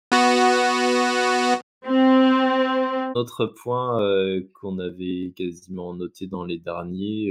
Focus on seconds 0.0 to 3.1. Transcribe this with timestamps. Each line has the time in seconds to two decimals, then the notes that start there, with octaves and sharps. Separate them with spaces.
0.12 B3 F#4
1.87 C4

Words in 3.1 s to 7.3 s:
autre point euh, qu'on avait quasiment noté dans les derniers,